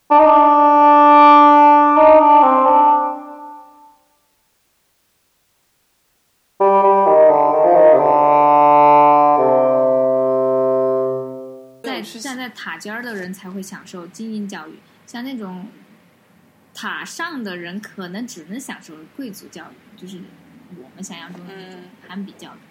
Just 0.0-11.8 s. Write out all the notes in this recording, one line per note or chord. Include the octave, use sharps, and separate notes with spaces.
D4
D#4
D4
D#4
D4
C4
D4
G3
G3
D#3
D3
D#3
F3
D#3
C3
D3
C3